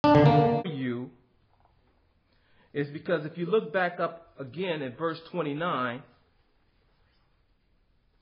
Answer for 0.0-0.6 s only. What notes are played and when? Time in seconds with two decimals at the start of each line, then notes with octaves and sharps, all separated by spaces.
0.04 D4
0.15 D3
0.26 A#3